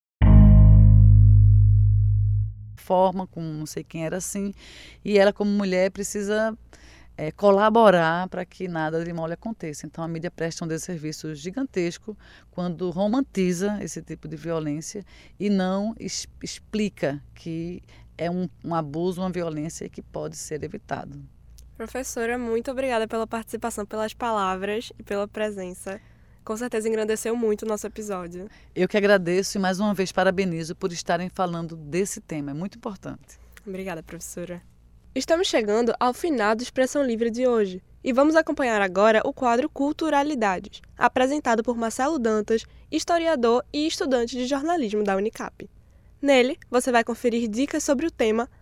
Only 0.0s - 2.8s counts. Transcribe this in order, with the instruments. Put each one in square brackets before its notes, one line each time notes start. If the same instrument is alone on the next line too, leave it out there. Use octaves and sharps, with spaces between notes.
[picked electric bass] G#1 G#2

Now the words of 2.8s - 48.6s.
forma, com não sei quem era assim, e ela, como mulher, precisa é, colaborar para que nada de mal lhe aconteça. Então a mídia presta um desserviço gigantesco quando romantiza esse tipo de violência e não es explica que é um, um abuso, uma violência que pode ser evitado. Professora, muito obrigada pela participação, pelas palavras e pela presença. Com certeza engrandeceu muito o nosso episódio. Eu que agradeço e mais uma vez parabenizo por estarem falando desse tema, é muito importante. Obrigada, professora. Estamos chegando ao final do Expressão Livre de hoje e vamos acompanhar agora o quadro Culturalidades, apresentado por Marcelo Dantas, historiador e estudante de jornalismo da Unicap. Nele, você vai conferir dicas sobre o tema